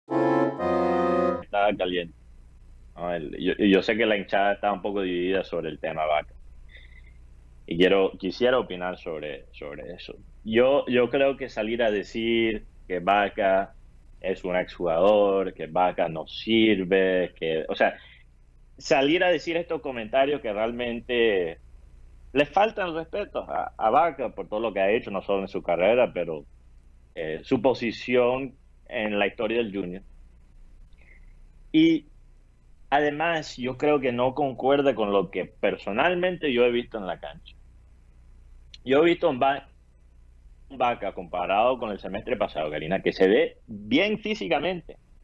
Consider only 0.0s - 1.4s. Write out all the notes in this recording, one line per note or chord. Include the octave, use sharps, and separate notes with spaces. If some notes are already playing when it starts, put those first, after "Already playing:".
C#3 C4 C#4 E4 F4 A4
F2 F#3 B3 F4 C5 D#5